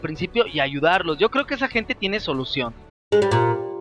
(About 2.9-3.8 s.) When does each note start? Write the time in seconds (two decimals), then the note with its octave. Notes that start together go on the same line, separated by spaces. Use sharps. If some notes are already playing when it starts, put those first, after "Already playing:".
3.12 G#3
3.22 G3
3.31 A#2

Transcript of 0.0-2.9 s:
principio y ayudarlos. Yo creo que esa gente tiene solución.